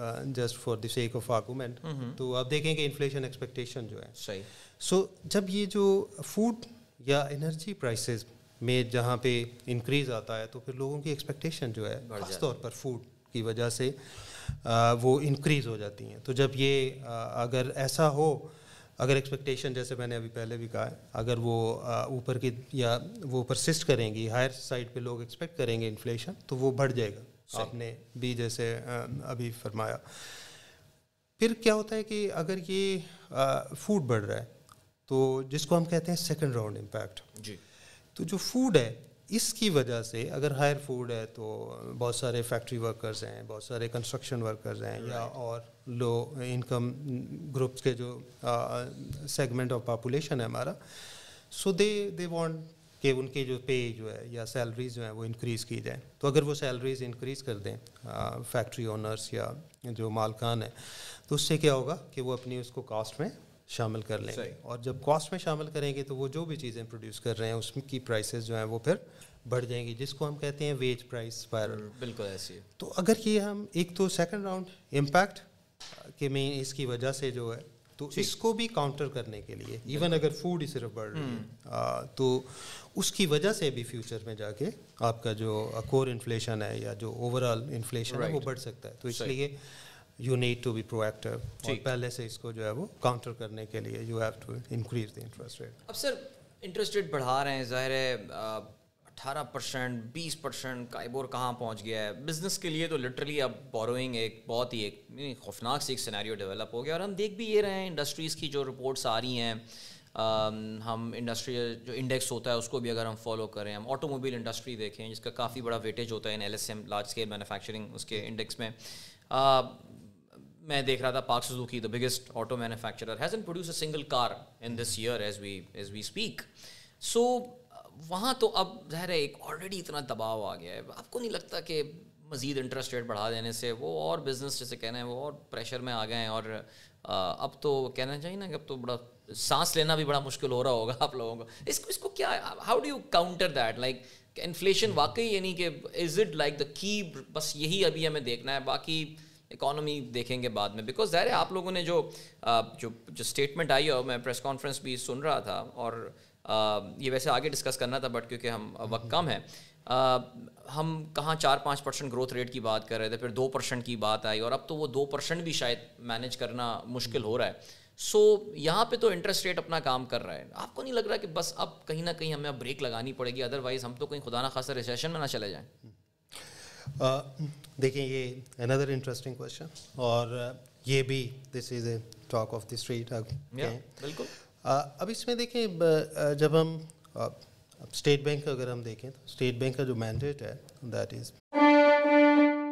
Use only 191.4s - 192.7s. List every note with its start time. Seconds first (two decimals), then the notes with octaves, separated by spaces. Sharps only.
191.56 D4
192.06 D4